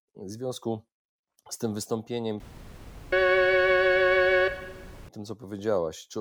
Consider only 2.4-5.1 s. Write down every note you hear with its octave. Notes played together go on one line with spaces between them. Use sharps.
F#4 C#5